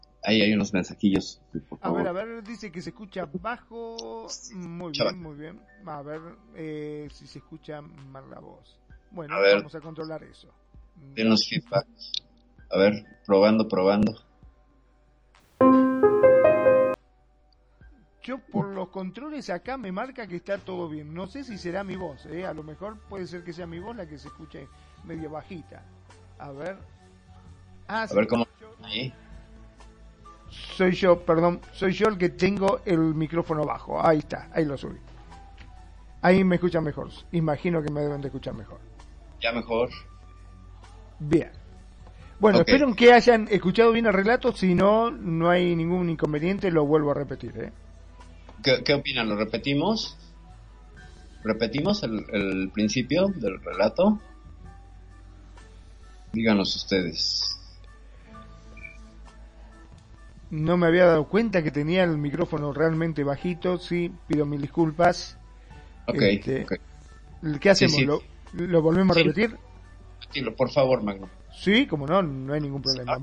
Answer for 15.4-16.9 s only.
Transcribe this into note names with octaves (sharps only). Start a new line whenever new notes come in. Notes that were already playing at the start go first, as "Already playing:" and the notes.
C4
G#4
C5
D#5
C5